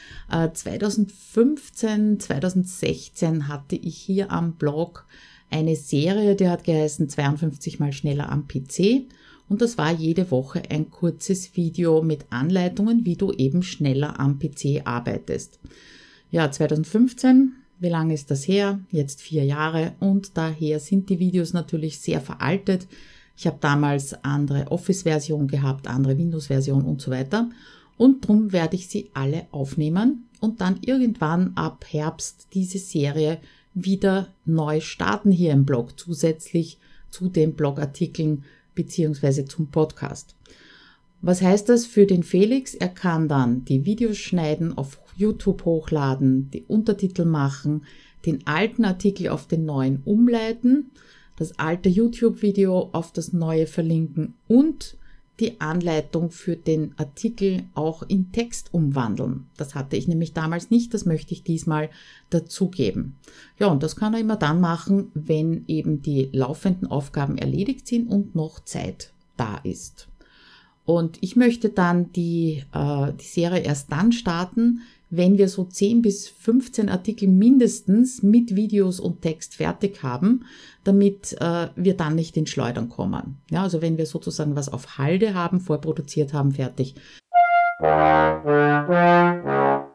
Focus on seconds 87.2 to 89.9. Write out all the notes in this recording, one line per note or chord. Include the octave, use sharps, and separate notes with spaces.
F5
D#2
D3
F3
C#2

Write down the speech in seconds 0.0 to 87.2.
2015, äh, 2016 hatte ich hier am Blog eine Serie, die hat geheißen 52 mal schneller am PC. Und das war jede Woche ein kurzes Video mit Anleitungen, wie du eben schneller am PC arbeitest. Ja, 2015, wie lange ist das her? Jetzt vier Jahre und daher sind die Videos natürlich sehr veraltet. Ich habe damals andere Office-Version gehabt, andere Windows-Version und so weiter. Und drum werde ich sie alle aufnehmen und dann irgendwann ab Herbst diese Serie wieder neu starten hier im Blog, zusätzlich zu den Blogartikeln beziehungsweise zum Podcast. Was heißt das für den Felix? Er kann dann die Videos schneiden, auf YouTube hochladen, die Untertitel machen, den alten Artikel auf den neuen umleiten das alte YouTube-Video auf das neue verlinken und die Anleitung für den Artikel auch in Text umwandeln. Das hatte ich nämlich damals nicht, das möchte ich diesmal dazugeben. Ja, und das kann er immer dann machen, wenn eben die laufenden Aufgaben erledigt sind und noch Zeit da ist. Und ich möchte dann die, äh, die Serie erst dann starten, wenn wir so 10 bis 15 Artikel mindestens mit Videos und Text fertig haben, damit äh, wir dann nicht in Schleudern kommen. Ja, also wenn wir sozusagen was auf Halde haben, vorproduziert haben, fertig,